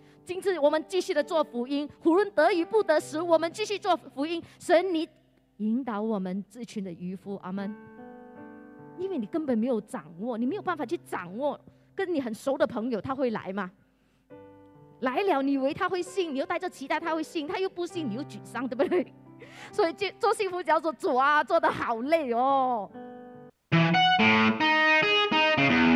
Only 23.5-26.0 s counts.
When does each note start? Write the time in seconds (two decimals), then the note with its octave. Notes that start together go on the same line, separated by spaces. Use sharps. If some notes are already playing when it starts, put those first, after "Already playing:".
23.73 E3
23.95 F#5
24.20 A2
24.61 D#4
25.03 G#4
25.33 D#4
25.58 C#3
25.70 E2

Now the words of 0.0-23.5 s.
今次我们继续的做福音，无论得与不得时，我们继续做福音。神，你引导我们这群的渔夫，阿门。因为你根本没有掌握，你没有办法去掌握。跟你很熟的朋友他会来吗？来了，你以为他会信，你又带着期待他会信，他又不信，你又沮丧，对不对？所以做做幸福叫做做啊，做的好累哦。